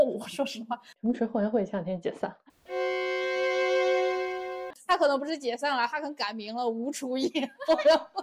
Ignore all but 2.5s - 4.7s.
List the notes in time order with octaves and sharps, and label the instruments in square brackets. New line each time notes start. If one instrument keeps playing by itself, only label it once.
[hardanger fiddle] F#4 C5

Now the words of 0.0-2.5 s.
我说实话，陈牧驰后援会前两天解散，